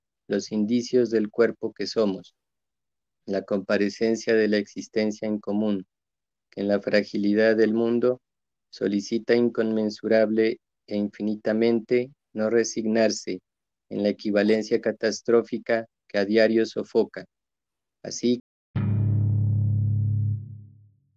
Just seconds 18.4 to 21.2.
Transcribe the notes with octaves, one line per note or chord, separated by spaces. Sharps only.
G#2 C#3 F#3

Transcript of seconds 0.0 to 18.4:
los indicios del cuerpo que somos, la comparecencia de la existencia en común, que en la fragilidad del mundo solicita inconmensurable e infinitamente no resignarse en la equivalencia catastrófica que a diario sofoca, así